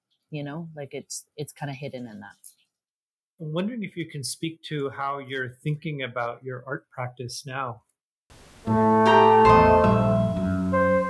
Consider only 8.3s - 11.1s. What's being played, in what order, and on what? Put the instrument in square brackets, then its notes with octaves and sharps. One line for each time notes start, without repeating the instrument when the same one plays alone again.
[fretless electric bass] A2 [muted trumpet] A3
[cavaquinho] G4 G5 A#5
[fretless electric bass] A1 E2 [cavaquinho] C5 D#5
[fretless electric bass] A#1 G2 [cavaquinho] E5
[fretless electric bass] F#2
[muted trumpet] C5